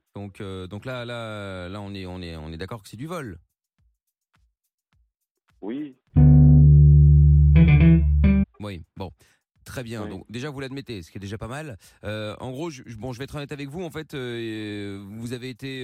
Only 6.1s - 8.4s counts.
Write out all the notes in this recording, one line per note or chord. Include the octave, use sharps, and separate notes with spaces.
D2 D3 B3
E3
D3
E3
G3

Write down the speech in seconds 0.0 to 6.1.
Donc euh, donc là là là on est on est on est d'accord que c'est du vol? Oui.